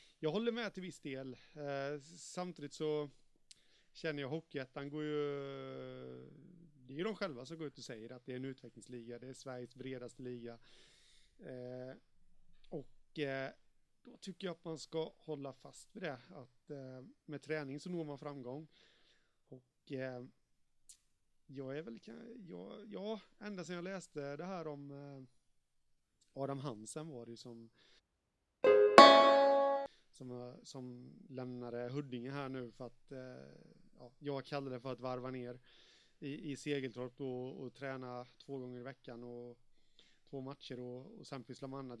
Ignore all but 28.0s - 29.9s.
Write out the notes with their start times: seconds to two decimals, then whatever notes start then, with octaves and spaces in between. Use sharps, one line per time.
28.64 G#4 C5
28.98 C#4 D5 E5